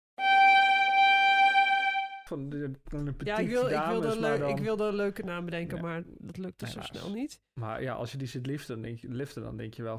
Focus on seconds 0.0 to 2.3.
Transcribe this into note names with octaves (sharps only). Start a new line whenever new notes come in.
G5
G5